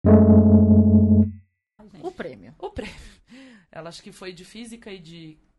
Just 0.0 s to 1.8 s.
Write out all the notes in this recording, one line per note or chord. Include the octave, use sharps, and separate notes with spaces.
F#2 G#3 A3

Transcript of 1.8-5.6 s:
faz. O prêmio. O prêmio. Ela acho que foi de física e de,